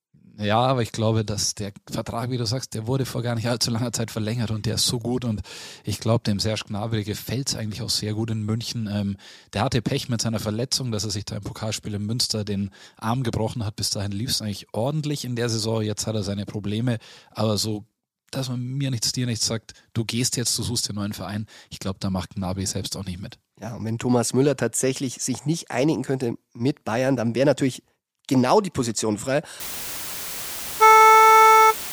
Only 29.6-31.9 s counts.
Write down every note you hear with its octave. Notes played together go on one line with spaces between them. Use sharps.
A4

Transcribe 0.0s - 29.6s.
Ja, aber ich glaube, dass der Vertrag, wie du sagst, der wurde vor gar nicht allzu langer Zeit verlängert und der ist so gut und ich glaube, dem Serge Gnabry gefällt es eigentlich auch sehr gut in München. Ähm, der hatte Pech mit seiner Verletzung, dass er sich da im Pokalspiel in Münster den Arm gebrochen hat. Bis dahin lief es eigentlich ordentlich in der Saison. Jetzt hat er seine Probleme, aber so dass man mir nichts, dir nichts sagt, du gehst jetzt, du suchst den neuen Verein. Ich glaube, da macht Nabi selbst auch nicht mit. Ja, und wenn Thomas Müller tatsächlich sich nicht einigen könnte mit Bayern, dann wäre natürlich genau die Position frei.